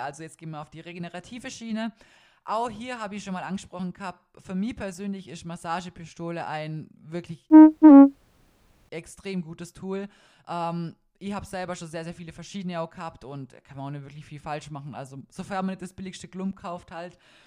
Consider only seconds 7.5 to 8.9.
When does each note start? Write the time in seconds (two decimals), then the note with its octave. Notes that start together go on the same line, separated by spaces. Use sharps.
7.53 D#4
7.84 D#4
7.91 C#4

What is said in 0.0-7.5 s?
Also jetzt gehen wir auf die regenerative Schiene. Auch hier habe ich schon mal angesprochen gehabt, für mich persönlich ist Massagepistole ein wirklich